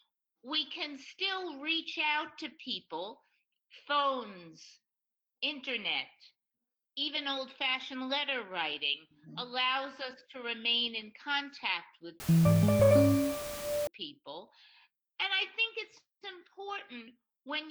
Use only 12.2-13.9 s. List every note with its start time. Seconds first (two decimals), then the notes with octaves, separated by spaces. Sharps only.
12.29 E3
12.45 G#2 D5
12.63 G#3
12.68 D5
12.79 G#2 C#5
12.91 C#4 D5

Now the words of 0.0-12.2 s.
We can still reach out to people, phones, internet, even old fashioned letter writing mm-hmm. allows us to remain in contact with